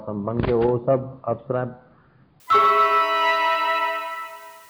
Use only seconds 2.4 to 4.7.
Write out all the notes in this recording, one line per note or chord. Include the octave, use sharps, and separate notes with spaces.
D#4 G#4 E5 B5 C#6 E6